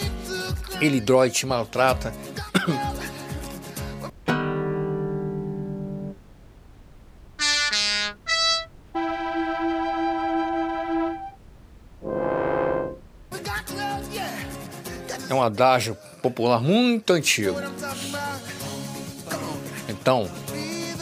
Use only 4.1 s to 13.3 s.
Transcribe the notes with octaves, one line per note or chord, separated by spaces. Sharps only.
D3 D#3 G3 B3 F#5
D4
G#3
E5
E4 G5
G#1 C#2 E3 C5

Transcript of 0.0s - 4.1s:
ele dói, te maltrata.